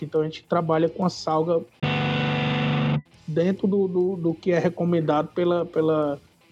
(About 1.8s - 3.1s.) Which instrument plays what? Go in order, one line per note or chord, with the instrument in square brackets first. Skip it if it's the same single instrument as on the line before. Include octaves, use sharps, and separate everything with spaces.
[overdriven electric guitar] D2 B3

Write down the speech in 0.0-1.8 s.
Então a gente trabalha com a salga